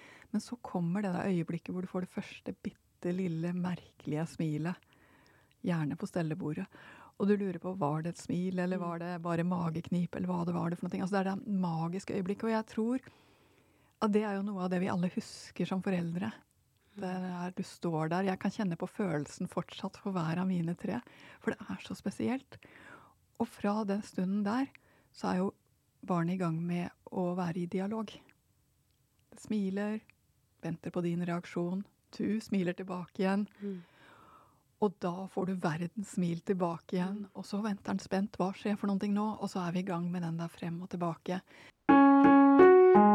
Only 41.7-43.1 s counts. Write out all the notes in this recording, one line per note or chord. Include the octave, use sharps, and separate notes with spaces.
C#4
C#4
F#4
G#3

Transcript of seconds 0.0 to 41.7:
Men så kommer det der øyeblikket hvor du får det første bitte lille, merkelige smilet. Gjerne på stellebordet. Og du lurer på var det et smil, eller var det bare mageknip, eller hva det var det for noe. Altså, det er det magiske øyeblikket. Og jeg tror at det er jo noe av det vi alle husker som foreldre. Det er, du står der. Jeg kan kjenne på følelsen fortsatt for hver av mine tre. For det er så spesielt. Og fra den stunden der så er jo barnet i gang med å være i dialog. Det smiler, venter på din reaksjon. Du smiler tilbake igjen. Mm. Og da får du verdens smil tilbake igjen. Og så venter han spent. Hva skjer for noe nå? Og så er vi i gang med den der frem og tilbake.